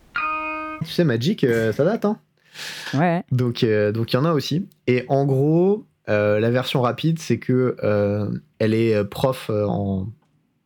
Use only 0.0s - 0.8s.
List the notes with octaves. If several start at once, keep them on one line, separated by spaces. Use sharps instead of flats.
D#4 D#6 F6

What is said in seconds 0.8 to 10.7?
tu sais, Magic, euh, ça date. Hein. Ouais. Donc, euh, donc il y en a aussi. Et en gros, la version rapide, c'est que elle est prof en,